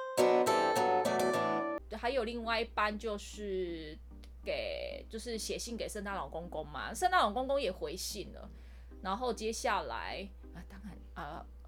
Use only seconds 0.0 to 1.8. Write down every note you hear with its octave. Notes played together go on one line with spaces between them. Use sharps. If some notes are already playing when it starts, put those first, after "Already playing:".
Already playing: C5
B2 F#3 B3 D4
G2 E3 G3 C4 A4
G2 F#3 B3
E2 B2 F#3 A3 D5
D5
A2 E3 B3 D4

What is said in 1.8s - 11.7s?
还有另外一班就是给，就是写信给圣诞老公公嘛。圣诞老公公也回信了，然后接下来啊，当然啊，